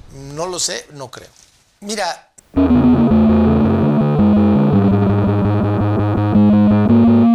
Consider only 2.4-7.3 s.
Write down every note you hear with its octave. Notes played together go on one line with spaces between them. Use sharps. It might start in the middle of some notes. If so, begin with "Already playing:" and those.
E2 C#4
C#3 B3
B3
C#3 A#3
E2 A3
E2
C#3
F#2
D3
D3
F#2 G#3
F#2
D3
G#2 G3
G#2
G#2
G#2
G#2
G#2
G#2
G#2
G#2
G#2 G#3
G#2
G#2
G#2 A#3
G#2